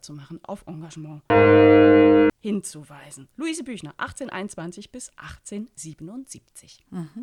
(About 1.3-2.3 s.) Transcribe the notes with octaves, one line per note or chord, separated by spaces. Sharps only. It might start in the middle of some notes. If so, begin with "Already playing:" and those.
Already playing: G#2 D#4 A#4 F5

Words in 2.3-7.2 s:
hinzuweisen. Luise Büchner, 1821 bis 1877.